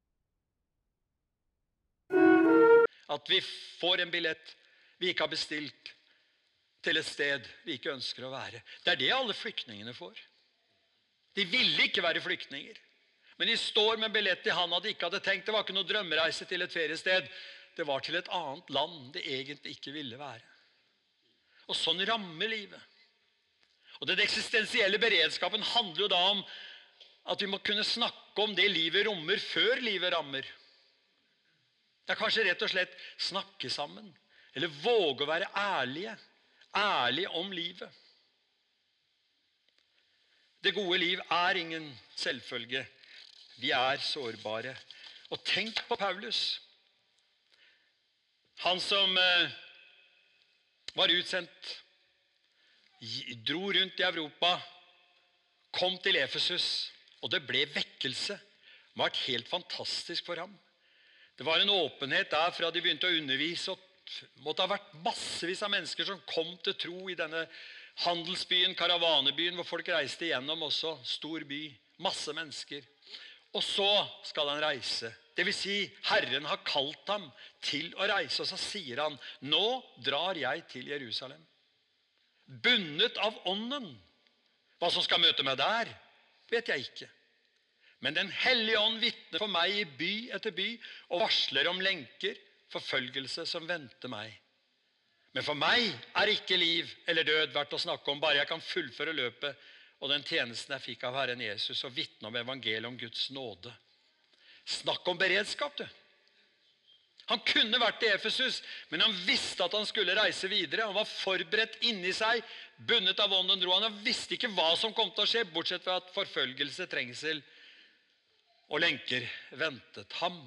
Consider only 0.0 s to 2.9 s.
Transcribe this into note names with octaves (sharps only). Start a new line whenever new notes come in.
E4 F#4
A#4